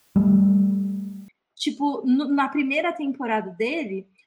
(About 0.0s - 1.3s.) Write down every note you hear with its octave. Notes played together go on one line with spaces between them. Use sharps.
G3 A3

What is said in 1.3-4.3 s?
tipo, no, na primeira temporada dele,